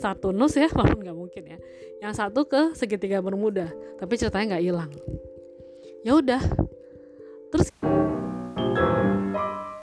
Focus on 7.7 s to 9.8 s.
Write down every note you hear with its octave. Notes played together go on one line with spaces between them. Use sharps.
D1 D#3 A3 C#4 G4
B1
A#1 C3 G3 G7
D#1 G#1 E3 C5 E6 G#6
G2
D#5 B5 C6 D6